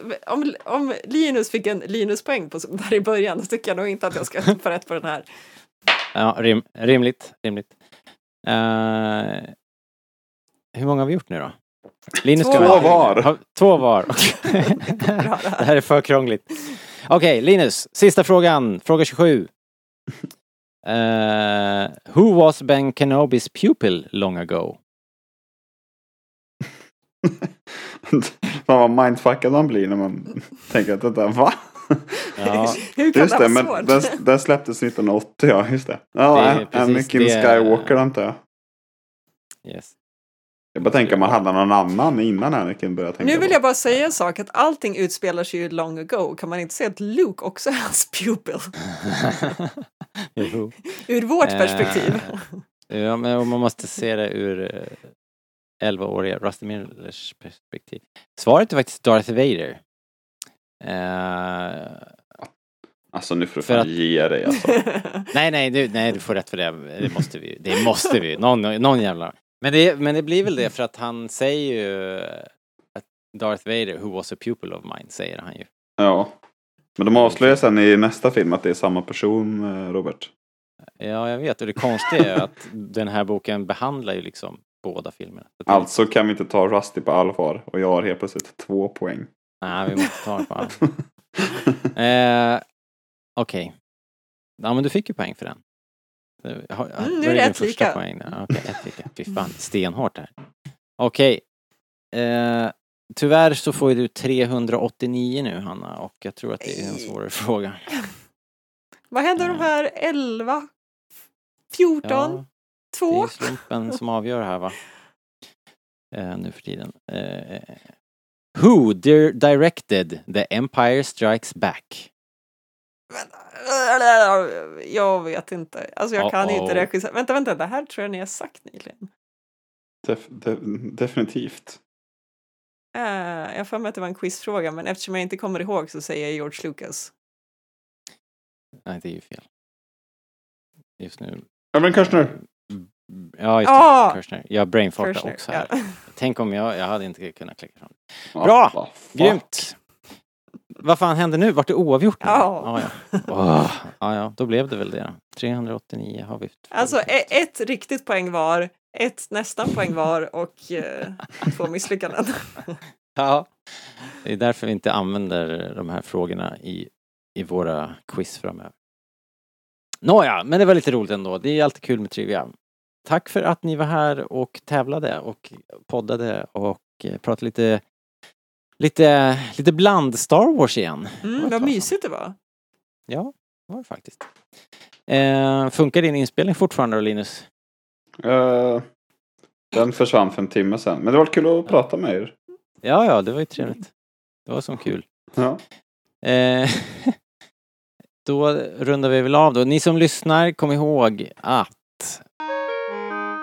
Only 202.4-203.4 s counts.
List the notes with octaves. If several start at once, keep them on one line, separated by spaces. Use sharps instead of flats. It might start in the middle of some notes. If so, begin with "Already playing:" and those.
Already playing: D#4
C#5
A#4
G#3
D#4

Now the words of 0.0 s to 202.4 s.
om, om Linus fick en Linuspoäng på, där i början, då tycker jag nog inte att jag ska få rätt på den här. ja, rim, rimligt. rimligt. Eh, hur många har vi gjort nu då? Linus Två var. Ha- Två var. det här. det här är för krångligt. Okej, Linus. Sista frågan. Fråga 27. Eh, who was Ben Kenobis pupil long ago? Fan vad mindfuckad man blir när man tänker att detta, va? Ja, Hur kan Just det det, men den, den släpptes 1980 ja, just det. Det Ja, är precis Anakin det- Skywalker antar jag. yes. Jag bara tänker man hade någon annan innan Anakin började tänka Nu vill på. jag bara säga en sak, att allting utspelar sig ju long ago. Kan man inte säga att Luke också är hans pupil? Ur vårt Eh, perspektiv. Ja, men man måste se det ur eh, 11-åriga Rusty Millers perspektiv. Svaret är faktiskt Darth Vader. Eh, Alltså nu får du fan att- ge dig alltså. nej, nej du, nej, du får rätt för det. Det måste vi Det måste vi Någon, någon jävla... Men det, men det blir väl det för att han säger ju att Darth Vader, who was a pupil of mine, säger han ju. Ja. Men de avslöjar sen i nästa film att det är samma person, eh, Robert. Ja, jag vet. Och det konstiga är att den här boken behandlar ju liksom båda filmerna. Alltså kan vi inte ta Rusty på allvar. Och jag har helt plötsligt två poäng. Nej, vi måste ta det på allvar. Eh, Okej. Ja, men du fick ju poäng för den. Det- har- Mm, nu är det ett första lika. Poäng? Okej, ett lika. Fy fan, stenhårt det här. Okej. Eh, tyvärr så får ju du 389 nu, Hanna, och jag tror att det är en svårare fråga. Vad händer de här 11? 14? Ja, det 2? är slumpen som avgör här, va? Eh, nu för tiden. Eh, who di- directed The Empire Strikes Back? Jag vet inte. Alltså jag kan Uh-oh. inte regissera. Vänta, vänta, det här tror jag ni har sagt nyligen. Def, def, definitivt. Uh, jag har för mig att det var en quizfråga, men eftersom jag inte kommer ihåg så säger jag George Lucas. Nej, det är ju fel. Just nu. Även Kushner. Ja, just det. Ah! Kirchner. Jag brainfartar också här. ja. Tänk om jag, jag hade inte kunnat klicka fram. Ja, Bra! fuck. Grymt! Vad fan hände nu? Vart det oavgjort? nu? Ja. Ja, ja. Åh, ja, ja, då blev det väl det. 389 har vi. Alltså e- ett riktigt poäng var, ett nästan poäng var och eh, två misslyckanden. Ja. Det är därför vi inte använder de här frågorna i, i våra quiz framöver. Nåja, men det var lite roligt ändå. Det är alltid kul med trivia. Tack för att ni var här och tävlade och poddade och eh, pratade lite lite, lite bland Star Wars igen. Mm, vad mysigt det var. Ja, det var det faktiskt. Eh, funkar din inspelning fortfarande då Linus? Eh, den försvann för en timme sedan. Men det var kul att prata med er. Ja, ja, det var ju trevligt. Det var som kul. Ja. Eh, då rundar vi väl av då. Ni som lyssnar, kom ihåg att